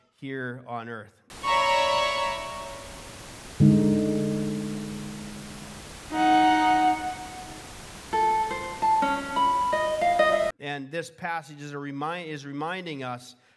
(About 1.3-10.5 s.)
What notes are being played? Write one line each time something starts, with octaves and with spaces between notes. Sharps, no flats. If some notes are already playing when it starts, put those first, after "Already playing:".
C#5 D5 E5 A#5 B5 C#6
D3 G#3 D#4
D#4 F#5
A4
C5
A5
C#4
B5
D#5
F5
D#5
E5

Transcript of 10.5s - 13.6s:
And this passage is, a remind, is reminding us